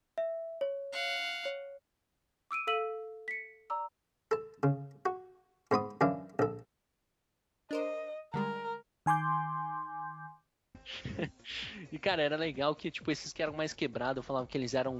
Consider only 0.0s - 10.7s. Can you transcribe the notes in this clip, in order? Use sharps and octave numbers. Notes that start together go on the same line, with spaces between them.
E5
C#5
F5 F#5
C#5
D6 E6 D7 D#7
A4 F5 E6 B6 D#7 F#7
B6 C#7
D5 A#5 D6 E6
A4 A5
C#3
F#4
G#2 B3 B5 D#6
F#2 E3 D4 F5
A#1 A4
D4 A#4 C5 D#5
D3 G3 G#3 A#4
D#3 G#5 C6 D6 G6